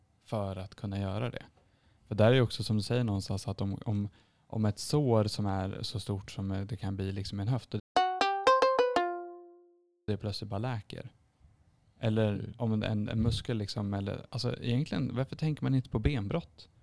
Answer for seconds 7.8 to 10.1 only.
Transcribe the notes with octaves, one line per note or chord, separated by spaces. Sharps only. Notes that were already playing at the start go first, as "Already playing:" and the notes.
F#4
G4
C5
C5
B4
F4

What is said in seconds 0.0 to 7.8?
för att kunna göra det. För där är det också som du säger någonstans att om, om, om ett sår som är så stort som det kan bli liksom en höft och